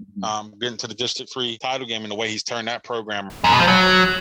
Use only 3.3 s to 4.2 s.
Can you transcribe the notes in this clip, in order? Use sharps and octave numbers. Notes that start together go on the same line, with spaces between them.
F#2
B2
F3
F#3